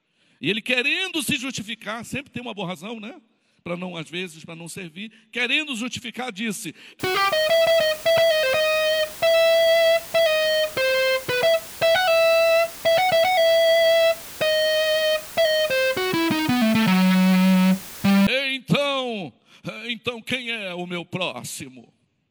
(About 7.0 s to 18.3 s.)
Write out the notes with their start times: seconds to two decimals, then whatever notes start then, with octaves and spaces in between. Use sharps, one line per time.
7.04 F#4
7.15 G4
7.33 D#5
7.50 E5
7.67 E5
7.80 D#5
8.06 E5
8.18 E5
8.31 D#5
8.43 C5
8.54 D#5
9.23 E5
10.15 E5
10.26 D#5
10.78 C5
11.29 B4
11.43 E5
11.82 E5
11.95 F#5
12.07 E5
12.86 E5
12.98 F#5
13.12 E5
13.25 F#5
13.37 E5
14.42 D#5
15.38 E5
15.45 D#5
15.71 C5
15.97 F#4
16.14 E4
16.32 D#4
16.49 B3
16.62 A3
16.75 A3
16.87 F#3
18.05 G3